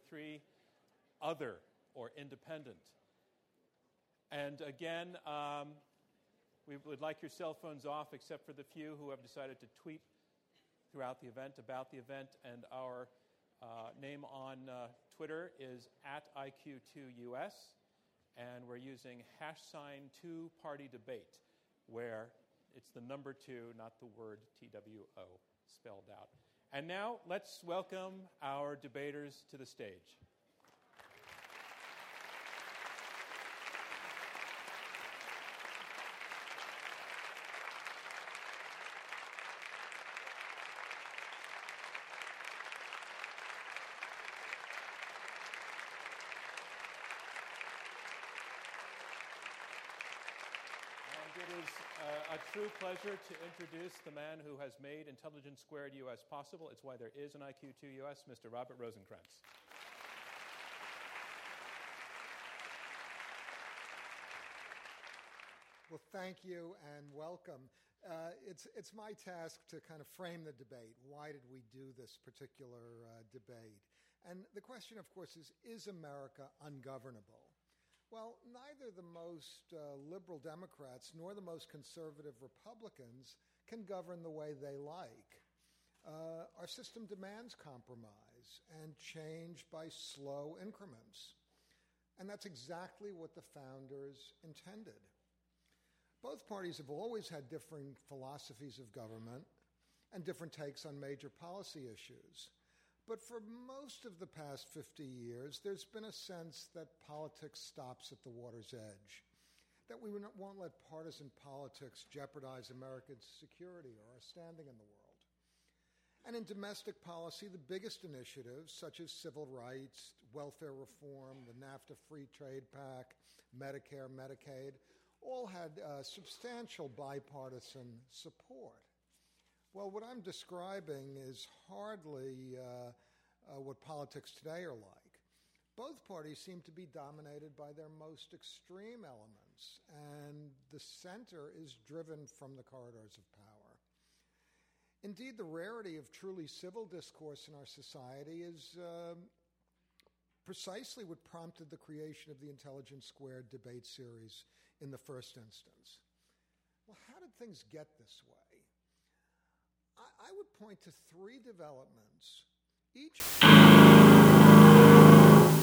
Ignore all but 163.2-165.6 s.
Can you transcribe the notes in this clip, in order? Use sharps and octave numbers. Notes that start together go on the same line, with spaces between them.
D#2 G#2